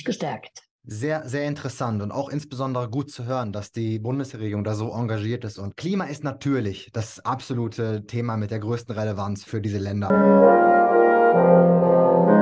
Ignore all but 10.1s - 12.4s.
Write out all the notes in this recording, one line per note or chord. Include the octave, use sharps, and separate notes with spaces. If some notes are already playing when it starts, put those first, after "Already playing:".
Already playing: C#2 C#3 G3
G#2 G3 A#3 F4 A#4
G#2 G3 A#3 F4 A#4
C#2 C3 F3
C#2 C3 F3
C#3 G#3 D#4